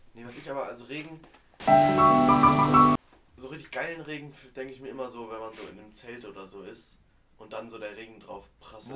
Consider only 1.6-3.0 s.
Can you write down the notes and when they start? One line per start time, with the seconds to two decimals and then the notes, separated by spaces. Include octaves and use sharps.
1.67 D3 E5 G5
1.88 F#3
1.98 C#6 E6
2.09 B3
2.28 D3 B5 D6
2.43 B5 D6
2.48 D3
2.59 B5 D6
2.69 B3
2.74 C#6 E6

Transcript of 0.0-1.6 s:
Nee, was ich aber, also Regen,